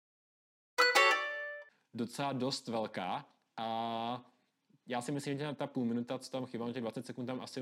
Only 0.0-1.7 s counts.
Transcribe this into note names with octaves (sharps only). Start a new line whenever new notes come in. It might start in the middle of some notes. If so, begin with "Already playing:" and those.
B4 E6 F#6
F#4 G4 A4 C#5
D5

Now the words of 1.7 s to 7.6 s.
docela dost velká a já si myslím, že ta půl minuta, co tam chybá, těch 20 sekund tam asi